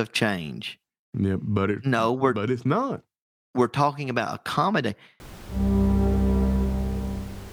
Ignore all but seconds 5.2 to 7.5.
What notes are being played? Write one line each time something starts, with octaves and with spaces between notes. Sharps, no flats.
G1 C2 G3